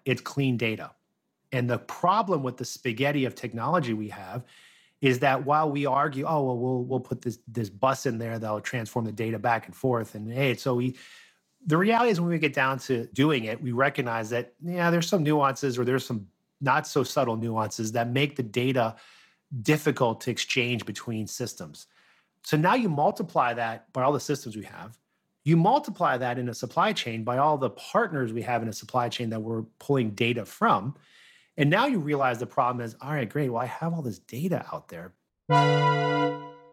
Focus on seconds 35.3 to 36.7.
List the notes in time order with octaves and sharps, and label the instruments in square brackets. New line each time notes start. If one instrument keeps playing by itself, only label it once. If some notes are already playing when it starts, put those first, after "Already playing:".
[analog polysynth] D3 B4 F5 B5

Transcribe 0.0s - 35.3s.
It's clean data. And the problem with the spaghetti of technology we have is that while we argue, oh well, we'll we'll put this this bus in there that'll transform the data back and forth, and hey, so we. The reality is, when we get down to doing it, we recognize that yeah, there's some nuances or there's some not so subtle nuances that make the data difficult to exchange between systems. So now you multiply that by all the systems we have, you multiply that in a supply chain by all the partners we have in a supply chain that we're pulling data from. And now you realize the problem is all right, great. Well, I have all this data out there,